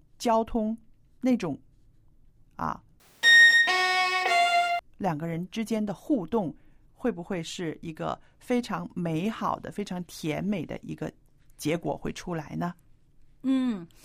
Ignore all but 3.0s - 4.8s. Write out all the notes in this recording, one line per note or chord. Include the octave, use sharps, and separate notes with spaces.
A#6
F#4
F5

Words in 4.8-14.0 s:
两个人之间的互动，会不会是一个非常美好的、非常甜美的一个结果会出来呢？嗯，